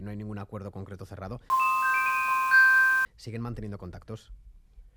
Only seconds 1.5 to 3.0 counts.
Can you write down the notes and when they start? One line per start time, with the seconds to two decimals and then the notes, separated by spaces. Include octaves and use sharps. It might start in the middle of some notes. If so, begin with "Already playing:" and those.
Already playing: C6
1.60 D#6 E7
1.82 G6
1.94 D7
2.06 C6 D#7
2.28 C6
2.51 G6
2.74 G6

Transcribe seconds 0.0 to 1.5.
no hay ningún acuerdo concreto cerrado.